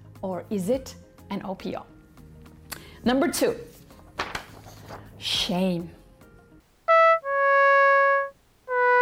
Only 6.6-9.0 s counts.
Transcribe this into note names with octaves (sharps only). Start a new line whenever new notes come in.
E5
C#5
B4